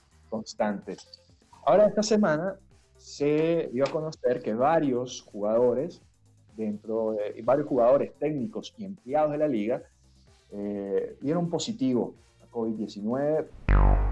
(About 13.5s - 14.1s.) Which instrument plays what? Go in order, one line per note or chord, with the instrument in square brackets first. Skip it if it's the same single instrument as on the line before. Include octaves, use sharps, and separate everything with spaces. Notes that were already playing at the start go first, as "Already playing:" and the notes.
[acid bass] G1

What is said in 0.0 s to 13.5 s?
constante. Ahora, esta semana se dio a conocer que varios jugadores, dentro de varios jugadores técnicos y empleados de la liga, eh, dieron positivo a COVID-19.